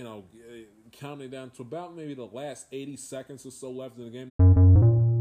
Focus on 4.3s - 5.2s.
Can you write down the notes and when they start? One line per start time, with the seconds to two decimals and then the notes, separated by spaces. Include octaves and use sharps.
4.39 F#2
4.56 F#2
4.75 G#2
4.82 A#2